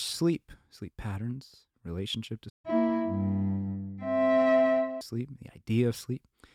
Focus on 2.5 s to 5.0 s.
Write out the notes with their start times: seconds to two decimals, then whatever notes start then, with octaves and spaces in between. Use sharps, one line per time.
2.66 A#3 E4
3.07 G2
4.03 C4 E5